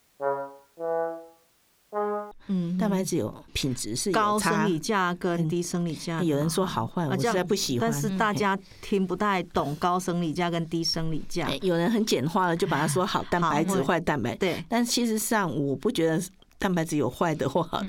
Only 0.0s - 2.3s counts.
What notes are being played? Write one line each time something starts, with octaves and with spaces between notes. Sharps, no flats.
C#3
E3
G#3